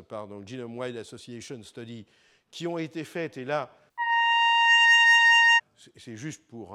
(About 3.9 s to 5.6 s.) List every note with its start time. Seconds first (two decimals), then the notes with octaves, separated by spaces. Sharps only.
4.00 A#5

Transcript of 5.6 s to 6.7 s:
c'est juste pour